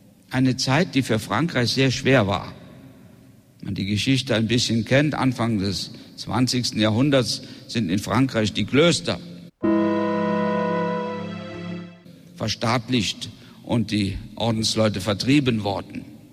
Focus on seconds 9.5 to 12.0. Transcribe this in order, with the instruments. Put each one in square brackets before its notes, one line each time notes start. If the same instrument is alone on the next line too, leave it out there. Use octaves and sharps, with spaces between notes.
[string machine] G#2 F3 E5 [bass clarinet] G#3 [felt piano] E4 [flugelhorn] B4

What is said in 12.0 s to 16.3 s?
verstaatlicht und die Ordensleute vertrieben worden.